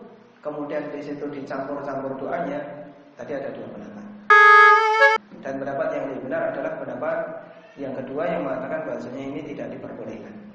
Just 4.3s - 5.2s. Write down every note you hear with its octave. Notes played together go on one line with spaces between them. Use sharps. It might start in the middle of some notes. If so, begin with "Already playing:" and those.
Already playing: G#4 A4
C#5